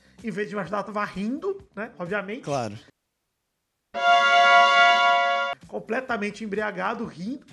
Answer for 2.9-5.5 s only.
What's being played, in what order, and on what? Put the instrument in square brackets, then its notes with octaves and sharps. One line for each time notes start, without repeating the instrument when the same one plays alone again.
[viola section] C#5 F5 B5